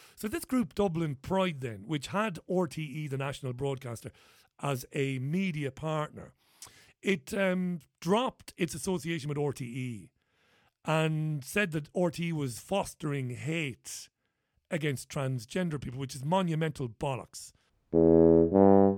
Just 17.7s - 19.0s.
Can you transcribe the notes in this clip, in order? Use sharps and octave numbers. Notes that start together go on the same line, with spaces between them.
E2
G2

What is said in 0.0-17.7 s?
So this group, Dublin Pride, then, which had RTE, the national broadcaster, as a media partner, it um, dropped its association with RTE and said that RTE was fostering hate against transgender people, which is monumental bollocks,